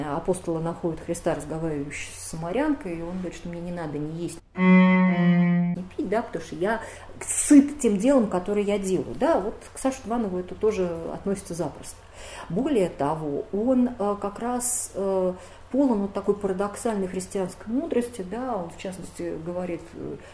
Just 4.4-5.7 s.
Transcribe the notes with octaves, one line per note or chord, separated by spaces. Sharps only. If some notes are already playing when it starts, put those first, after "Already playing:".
F#3
F3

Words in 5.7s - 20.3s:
ни пить, да, потому что я сыт тем делом, которое я делаю. Да? Вот к Саше Иванову это тоже относится запросто. Более того, он э, как раз э, полон вот такой парадоксальной христианской мудрости, да, он в частности говорит э,